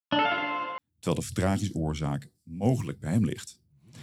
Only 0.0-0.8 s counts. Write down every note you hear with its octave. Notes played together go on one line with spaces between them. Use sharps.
D4
A4
F5
F4
C5